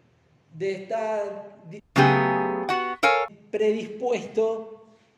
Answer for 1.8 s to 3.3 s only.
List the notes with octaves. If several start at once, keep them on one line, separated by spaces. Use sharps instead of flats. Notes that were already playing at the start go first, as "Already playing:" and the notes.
C#3 F#3 A3 B3 G4 G#4
B3 F#4 F#5
A4 A#4 C#5 F5 G#5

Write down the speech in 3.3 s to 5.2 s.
predispuesto